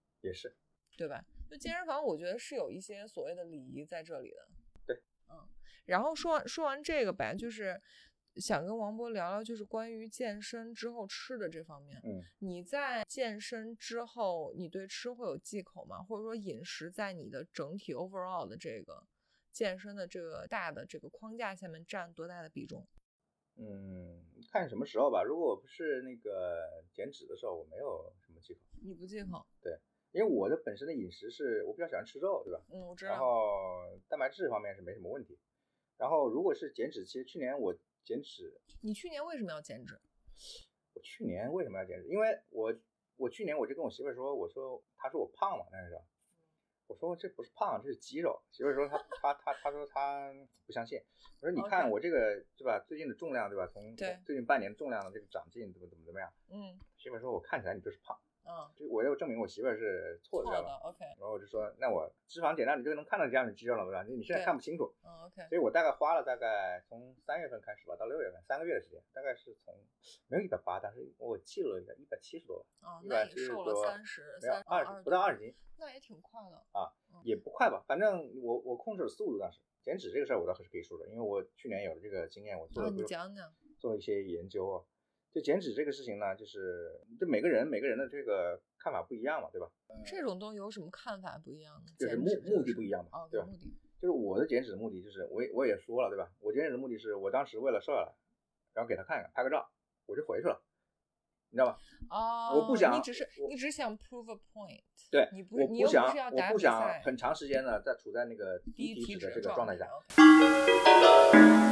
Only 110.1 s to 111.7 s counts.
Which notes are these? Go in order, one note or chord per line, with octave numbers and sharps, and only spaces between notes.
D#4 G5 C#6 D6 F6 B6
D#4 A#4 C#5
F#4 A#4
F4 G#4 D5 D#5 F#5 A#5
A#4 B4 C#5 E5 D6 E6
A3 C4 D#4 G4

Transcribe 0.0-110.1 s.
也是，对吧？就健身房，我觉得是有一些所谓的礼仪在这里的。对，嗯。然后说完说完这个呗，就是。想跟王博聊聊，就是关于健身之后吃的这方面。嗯，你在健身之后，你对吃会有忌口吗？或者说饮食在你的整体 overall 的这个 健身的这个大的这个框架下面占多大的比重？嗯，看什么时候吧。如果我不是那个减脂的时候，我没有什么忌口。你不忌口？对，因为我的本身的饮食是我比较喜欢吃肉，对吧？嗯，我知道。然后蛋白质方面是没什么问题。然后如果是减脂，其实去年我。减脂？你去年为什么要减脂？我去年为什么要减脂？因为我我去年我就跟我媳妇说，我说她说我胖嘛，那个时候，我说这不是胖，这是肌肉。媳妇说她她她她说她不相信。我说你看我这个对吧？最近的重量对吧？从最近半年重量的这个长进怎么怎么怎么样？嗯。媳妇说我看起来你就是胖。嗯，就我要证明我媳妇儿是错的，知道吧？OK。然后我就说，那我脂肪减量，你就能看到这样的肌肉了，对吧？你现在看不清楚。嗯，OK。所以我大概花了大概从三月份开始吧，到六月份三个月的时间，大概是从没有一百八，但是我记了一下，一百七十多吧。哦，那你瘦了三十，没有二十，不到二十斤。那也挺快的啊，也不快吧，反正我我控制了速度，当时减脂这个事儿我倒是可以说的，因为我去年有了这个经验，我做了你讲讲，做了一些研究啊。就减脂这个事情呢，就是就每个人每个人的这个看法不一样嘛，对吧？这种东西有什么看法不一样呢？就是目目的不一样嘛，对吧？目的就是我的减脂的目的就是，我也我也说了，对吧？我减脂的目的是我当时为了瘦下来，然后给他看看，拍个照，我就回去了，你知道吧？哦，我不想，你只是你只想 prove a point，对，你不，我不想，我不想很长时间呢在处在那个低体脂的这个状态下。